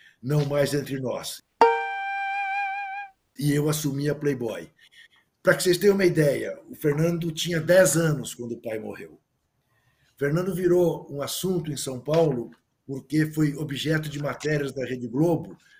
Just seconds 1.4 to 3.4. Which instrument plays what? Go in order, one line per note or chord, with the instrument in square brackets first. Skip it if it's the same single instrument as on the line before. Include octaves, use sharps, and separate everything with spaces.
[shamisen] A#4 [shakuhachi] G5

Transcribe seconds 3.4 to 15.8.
E eu assumi a Playboy. Para que vocês tenham uma ideia, o Fernando tinha 10 anos quando o pai morreu. Fernando virou um assunto em São Paulo porque foi objeto de matérias da Rede Globo,